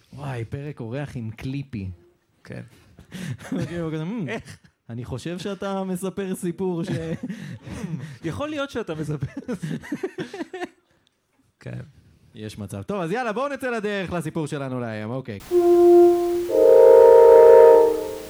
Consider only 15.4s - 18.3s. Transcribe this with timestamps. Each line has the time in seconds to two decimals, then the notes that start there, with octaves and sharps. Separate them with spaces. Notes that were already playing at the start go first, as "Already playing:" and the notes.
15.52 F4
16.51 D#4 G4 A4 A#4 C5 D#5